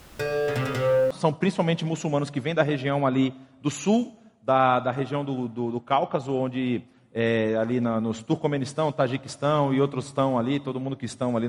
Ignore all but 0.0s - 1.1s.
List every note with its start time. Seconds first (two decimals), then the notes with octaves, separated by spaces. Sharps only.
0.19 D3
0.48 C#3
0.56 C3
0.65 C#3
0.75 C3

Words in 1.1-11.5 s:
São principalmente muçulmanos que vêm da região ali do sul, da, da região do, do, do Cáucaso, onde é, ali na, nos Turcomenistão, Tajiquistão e outros estão ali, todo mundo que estão ali